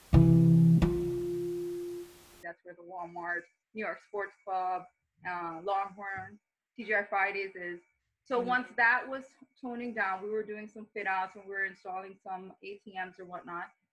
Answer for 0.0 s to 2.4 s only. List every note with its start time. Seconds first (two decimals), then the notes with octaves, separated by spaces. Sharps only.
0.13 C3 E3
0.82 F4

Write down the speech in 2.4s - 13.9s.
That's where the Walmart, New York Sports Club, uh, Longhorn, TGI Fridays is. So mm-hmm. once that was toning down, we were doing some fit outs and we were installing some ATMs or whatnot